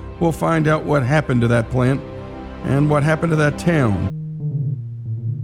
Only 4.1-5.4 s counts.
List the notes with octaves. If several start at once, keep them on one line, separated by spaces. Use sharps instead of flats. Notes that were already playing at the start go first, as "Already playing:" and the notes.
Already playing: D#3
D3
C3
A#2
A2
A#2
D3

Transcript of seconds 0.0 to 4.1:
we'll find out what happened to that plant and what happened to that town.